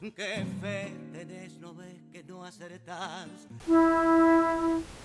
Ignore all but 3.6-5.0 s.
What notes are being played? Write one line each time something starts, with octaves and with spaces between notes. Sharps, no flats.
E4